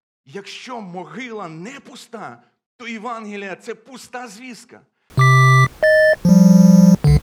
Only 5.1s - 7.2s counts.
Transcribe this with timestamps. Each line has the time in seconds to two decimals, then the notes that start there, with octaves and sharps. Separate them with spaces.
5.17 C3 D6 B6
5.83 D#5 A6
6.25 F3 G3
7.04 C2 D3